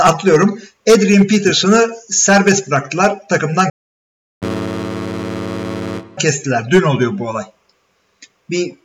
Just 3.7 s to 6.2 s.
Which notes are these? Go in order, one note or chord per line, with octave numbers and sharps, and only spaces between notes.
F#2 A2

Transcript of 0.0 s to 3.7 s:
atlıyorum. Adrian Peterson'ı serbest bıraktılar. Takımdan